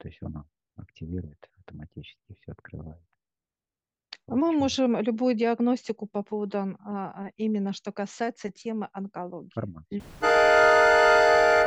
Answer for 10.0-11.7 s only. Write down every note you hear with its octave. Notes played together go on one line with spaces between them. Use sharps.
D#4 G#4 A#4 F5 A5 F#6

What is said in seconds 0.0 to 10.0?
То есть он активирует автоматически, все открывает. Мы можем любую диагностику по поводу а, а, именно что касается темы онкологии. информацию получить.